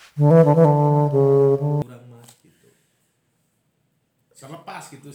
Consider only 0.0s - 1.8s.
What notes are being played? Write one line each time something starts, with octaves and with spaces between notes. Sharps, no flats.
D3
E3
D3
E3
D3
C#3
D3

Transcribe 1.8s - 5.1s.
orang mah gitu terlepas gitu